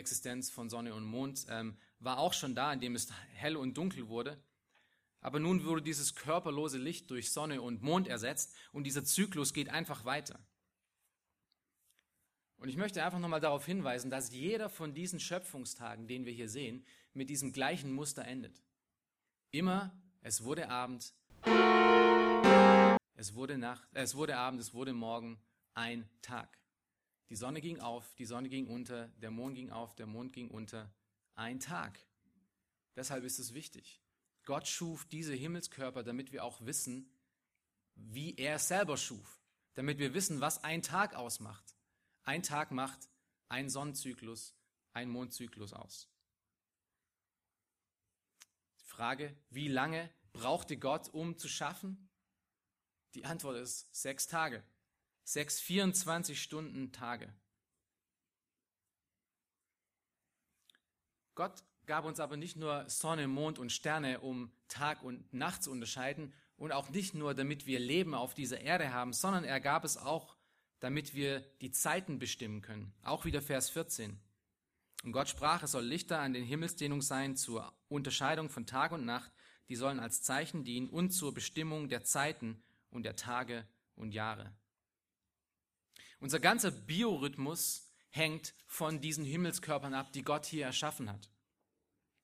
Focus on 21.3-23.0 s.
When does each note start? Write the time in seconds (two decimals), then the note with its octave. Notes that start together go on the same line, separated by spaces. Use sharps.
21.46 A3 F4 F#4 A#4
22.44 G3 A#3 C4 G#4